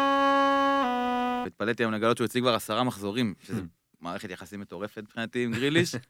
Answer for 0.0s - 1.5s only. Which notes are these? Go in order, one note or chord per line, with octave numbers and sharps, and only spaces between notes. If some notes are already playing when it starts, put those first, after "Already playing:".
Already playing: C#4
B3